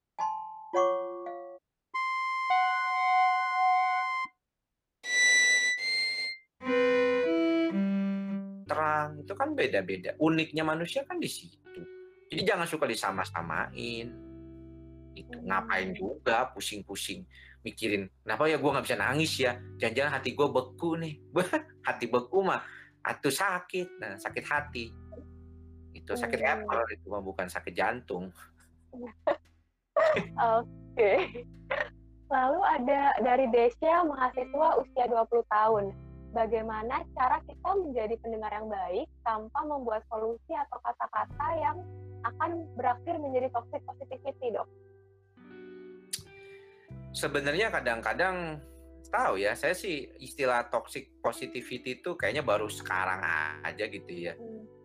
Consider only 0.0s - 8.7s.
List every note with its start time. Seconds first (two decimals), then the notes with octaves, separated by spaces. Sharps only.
0.19 G#5 A5 C6
0.73 F4 C#5 F#5 C#6 D6
1.26 F5
1.94 C6
2.50 F#5
5.07 B6
5.80 C7
6.63 C4 B4
7.26 E4
7.72 G3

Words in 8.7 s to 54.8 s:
terang. Itu kan beda-beda. Uniknya manusia kan di situ. Jadi jangan suka disama-samain. Itu ngapain juga pusing-pusing mikirin kenapa ya gue nggak bisa nangis ya jangan-jangan hati gue beku nih hati beku mah atau sakit nah sakit hati itu sakit Hmm. apple itu mah bukan sakit jantung Oke. Lalu ada dari Desya mahasiswa usia 20 tahun. Bagaimana cara kita menjadi pendengar yang baik tanpa membuat solusi atau kata-kata yang akan berakhir menjadi toxic positivity, Dok? Sebenarnya kadang-kadang tahu ya saya sih istilah toxic positivity itu kayaknya baru sekarang aja gitu ya. Hmm.